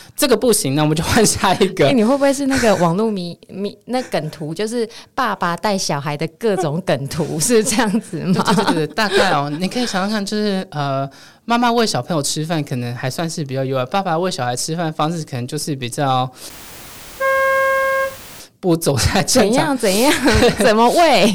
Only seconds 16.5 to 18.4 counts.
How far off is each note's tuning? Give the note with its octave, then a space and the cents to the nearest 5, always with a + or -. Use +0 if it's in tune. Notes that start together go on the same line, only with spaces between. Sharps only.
C5 +45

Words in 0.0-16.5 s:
这个不行，那我们就换下一个。欸，你会不会是那个网络迷迷那梗图？就是爸爸带小孩的各种梗图，是这样子吗？对对对对，大概哦，你可以想想看，就是呃。妈妈喂小朋友吃饭可能还算是比较优雅，爸爸喂小孩吃饭方式可能就是比较